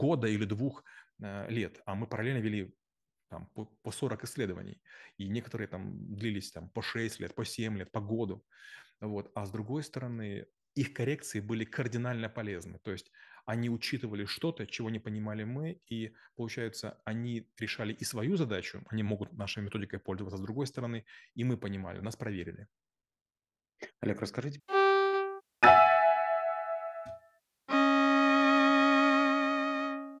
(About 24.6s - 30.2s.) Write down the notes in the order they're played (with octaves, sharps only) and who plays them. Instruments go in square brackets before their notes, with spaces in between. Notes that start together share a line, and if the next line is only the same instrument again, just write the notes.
[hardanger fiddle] G4
[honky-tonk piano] E5 F#5 G#5 E6 A6 D#7
[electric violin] C#4 D#5